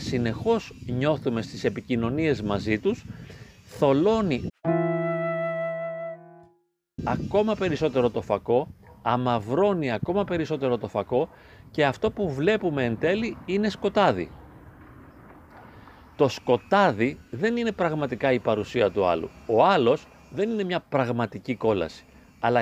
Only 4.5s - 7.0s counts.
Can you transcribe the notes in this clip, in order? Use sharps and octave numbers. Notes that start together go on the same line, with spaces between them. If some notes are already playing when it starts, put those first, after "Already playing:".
E3 F4 E5